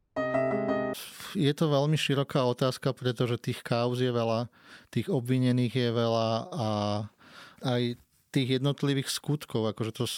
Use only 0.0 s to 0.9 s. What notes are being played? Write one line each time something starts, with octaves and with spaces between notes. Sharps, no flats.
C3 D#5
C3 E5
G#3 E5
C3 D#5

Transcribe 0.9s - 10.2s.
je to veľmi široká otázka, pretože tých kauz je veľa, tých obvinených je veľa a aj tých jednotlivých skutkov, akože to,